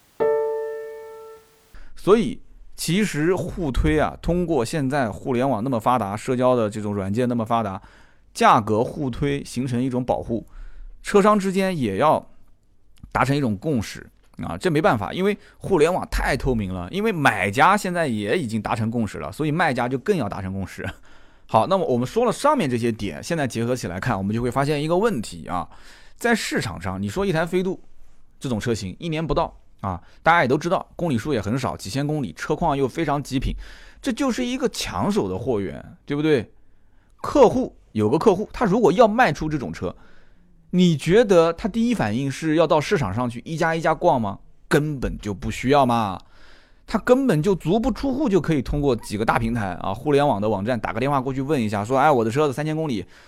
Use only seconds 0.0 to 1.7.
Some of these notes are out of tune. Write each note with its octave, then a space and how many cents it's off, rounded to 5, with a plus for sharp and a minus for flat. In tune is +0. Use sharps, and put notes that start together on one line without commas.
A4 +15 D5 +0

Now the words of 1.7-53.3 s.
所以，其实互推啊，通过现在互联网那么发达，社交的这种软件那么发达，价格互推形成一种保护，车商之间也要达成一种共识啊，这没办法，因为互联网太透明了，因为买家现在也已经达成共识了，所以卖家就更要达成共识。好，那么我们说了上面这些点，现在结合起来看，我们就会发现一个问题啊，在市场上，你说一台飞度这种车型，一年不到。啊，大家也都知道，公里数也很少，几千公里，车况又非常极品，这就是一个抢手的货源，对不对？客户有个客户，他如果要卖出这种车，你觉得他第一反应是要到市场上去一家一家逛吗？根本就不需要嘛，他根本就足不出户就可以通过几个大平台啊，互联网的网站打个电话过去问一下，说，哎，我的车子三千公里，